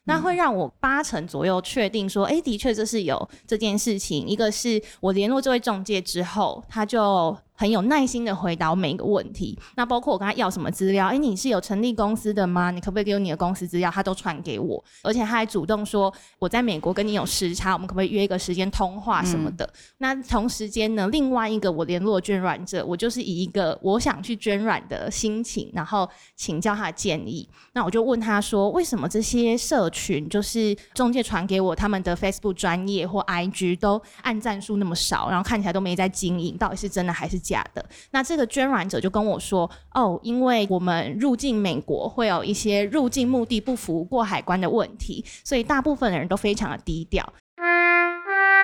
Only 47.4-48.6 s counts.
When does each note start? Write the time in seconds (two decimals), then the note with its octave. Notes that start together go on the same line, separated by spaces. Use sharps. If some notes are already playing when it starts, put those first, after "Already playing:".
47.60 F4
48.28 G4